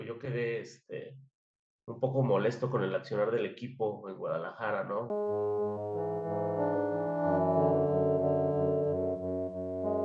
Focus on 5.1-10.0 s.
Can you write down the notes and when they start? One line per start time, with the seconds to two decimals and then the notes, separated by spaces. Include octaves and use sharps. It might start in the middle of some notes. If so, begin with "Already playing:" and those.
Already playing: G#3
5.28 G#2
5.61 G#2
5.94 E3
6.26 G#2
6.58 D4
6.91 E3
7.23 F#2
7.55 D3
7.89 F#2
8.21 D3
8.54 F#2
8.86 F#2
9.18 F#2
9.51 F#2
9.83 G#3